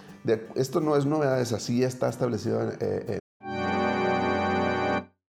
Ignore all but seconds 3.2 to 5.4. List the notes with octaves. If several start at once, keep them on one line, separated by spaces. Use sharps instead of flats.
F#2 B2 G#3 D4 F#4 G5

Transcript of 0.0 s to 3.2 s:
De- esto no es novedades, así ya está establecido en, eh,